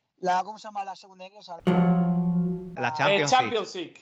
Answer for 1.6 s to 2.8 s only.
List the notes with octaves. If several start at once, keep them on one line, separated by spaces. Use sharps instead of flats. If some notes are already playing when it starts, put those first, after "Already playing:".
F3 F#3